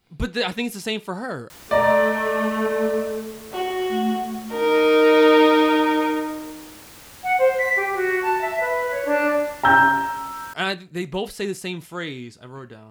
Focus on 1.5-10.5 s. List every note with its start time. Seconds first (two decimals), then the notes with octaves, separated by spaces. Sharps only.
1.71 A3 D5 D#5 A#5
3.52 F#4
3.90 A3
4.53 D#4 A#4
7.24 F#5
7.39 C5
7.58 B6
7.77 G4
7.95 F#4
8.22 A5
8.42 E5
8.61 B4
8.91 C#5
9.06 D4
9.63 A#5 E6 G6